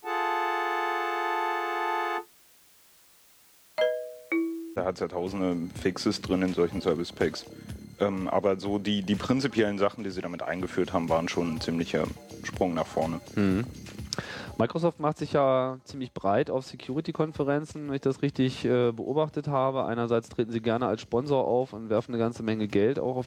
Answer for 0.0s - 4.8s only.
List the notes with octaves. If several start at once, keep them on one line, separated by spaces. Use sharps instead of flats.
F4 G#4 A4 F#5 A5
B4 D#5
E4